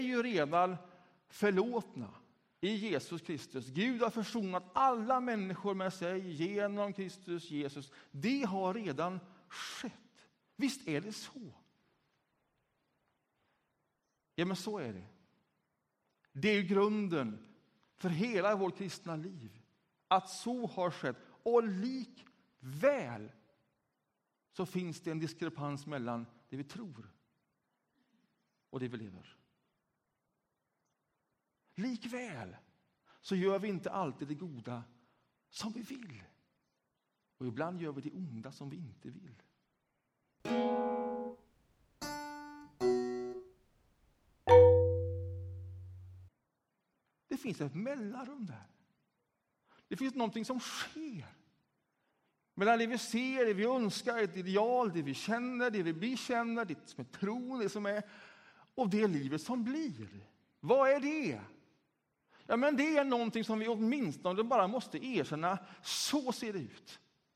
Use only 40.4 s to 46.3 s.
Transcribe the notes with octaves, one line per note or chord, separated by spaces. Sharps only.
G#3 A#3 B3
D4
B2
F#2 B4 A#5